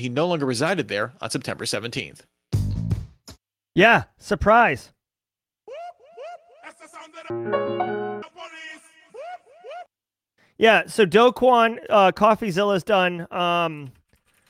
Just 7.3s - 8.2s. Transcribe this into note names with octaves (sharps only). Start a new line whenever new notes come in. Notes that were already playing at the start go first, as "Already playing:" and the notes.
Already playing: A#2
G#3
C#5
A#2
F#5
G#3